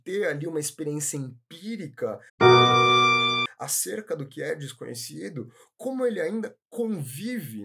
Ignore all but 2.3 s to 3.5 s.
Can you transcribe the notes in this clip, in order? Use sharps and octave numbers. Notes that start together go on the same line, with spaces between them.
B2 A#4 D6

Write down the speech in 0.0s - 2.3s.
ter ali uma experiência empírica